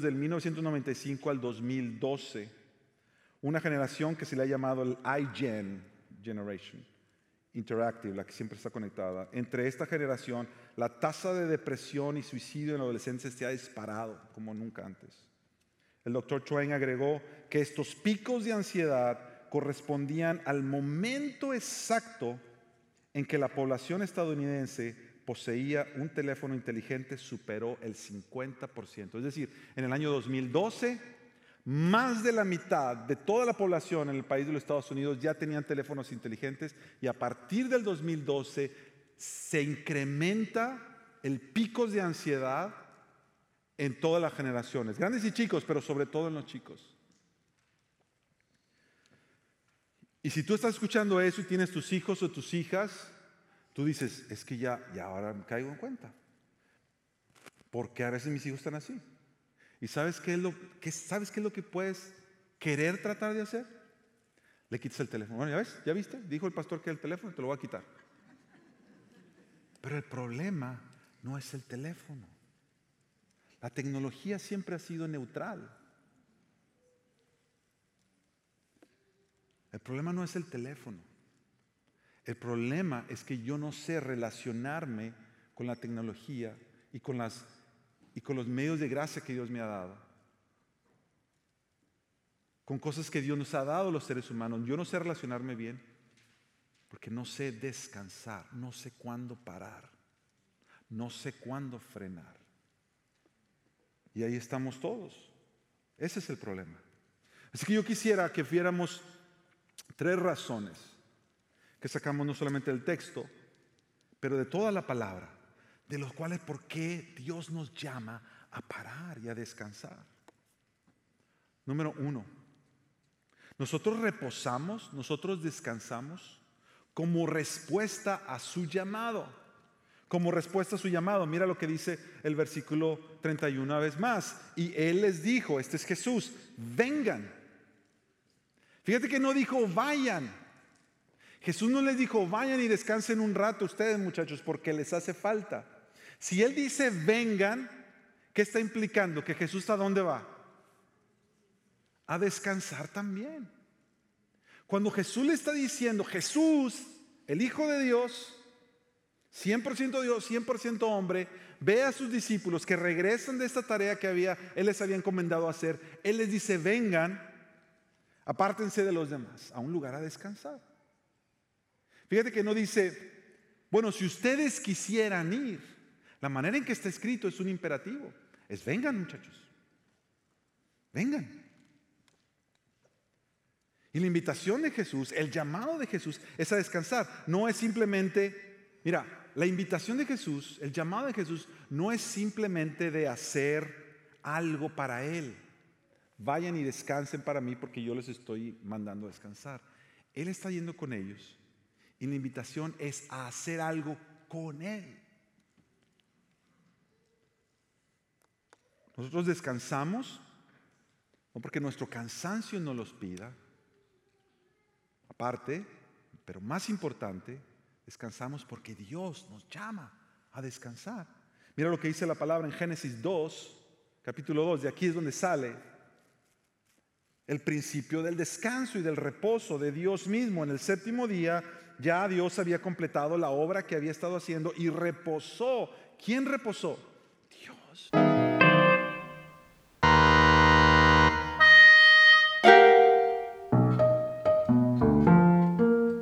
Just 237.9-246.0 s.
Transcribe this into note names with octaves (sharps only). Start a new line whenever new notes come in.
D#3 G3 B3 D#4 G#4 E5 F5
B2
D#3 E3 F#3 C5 D5
D#2 B4 A#5 C6
D#5
G4 A#4 F5 F#5
B1
D#5
D#5
B2
D2
F3
A#3